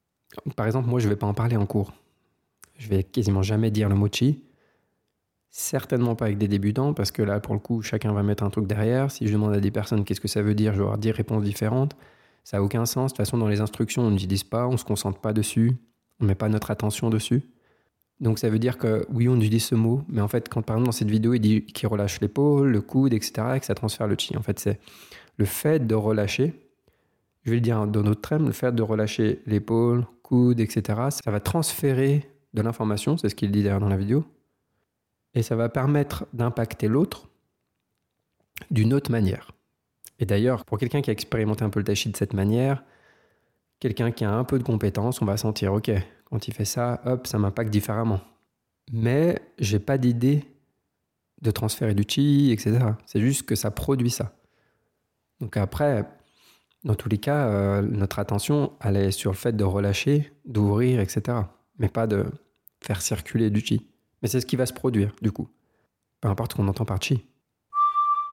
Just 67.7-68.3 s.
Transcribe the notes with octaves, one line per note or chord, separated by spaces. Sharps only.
D6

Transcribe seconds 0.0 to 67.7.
par exemple, moi, je vais pas en parler en cours. Je vais quasiment jamais dire le mot chi, Certainement pas avec des débutants, parce que là, pour le coup, chacun va mettre un truc derrière. Si je demande à des personnes qu'est-ce que ça veut dire, je vais avoir 10 réponses différentes. Ça n'a aucun sens. De toute façon, dans les instructions, on n'utilise pas, on ne se concentre pas dessus, on ne met pas notre attention dessus. Donc ça veut dire que oui, on utilise ce mot, mais en fait, quand par exemple dans cette vidéo, il dit qu'il relâche l'épaule, le coude, etc., et que ça transfère le chi. En fait, c'est le fait de relâcher, je vais le dire dans notre termes, le fait de relâcher l'épaule, coude, etc., ça va transférer de l'information, c'est ce qu'il dit derrière dans la vidéo, et ça va permettre d'impacter l'autre d'une autre manière. Et d'ailleurs, pour quelqu'un qui a expérimenté un peu le tachi de cette manière, quelqu'un qui a un peu de compétence, on va sentir, ok, quand il fait ça, hop, ça m'impacte différemment. mais j'ai pas d'idée de transférer du chi, etc. C'est juste que ça produit ça. Donc après, dans tous les cas, euh, notre attention, elle est sur le fait de relâcher, d'ouvrir, etc. Mais pas de faire circuler du chi. Mais c'est ce qui va se produire, du coup. Peu importe ce qu'on entend par chi.